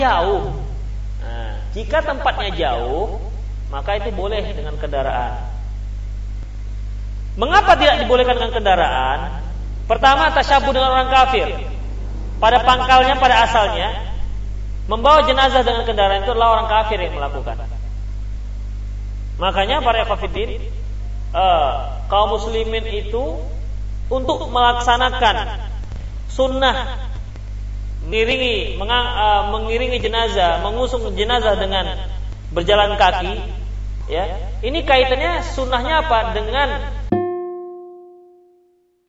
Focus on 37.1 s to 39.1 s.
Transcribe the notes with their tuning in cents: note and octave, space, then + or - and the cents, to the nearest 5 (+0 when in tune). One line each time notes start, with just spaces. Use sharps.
F4 +30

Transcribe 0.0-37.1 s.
jauh, nah, jika tempatnya jauh, maka itu boleh dengan kendaraan. Mengapa tidak dibolehkan dengan kendaraan? Pertama, tasyabuh dengan orang kafir. Pada pangkalnya, pada asalnya, membawa jenazah dengan kendaraan itu adalah orang kafir yang melakukan. Makanya para kafirin, uh, kaum muslimin itu untuk melaksanakan sunnah mengiringi mengang, uh, mengiringi jenazah, mengusung jenazah dengan berjalan kaki, ya. Ini kaitannya sunnahnya apa? Dengan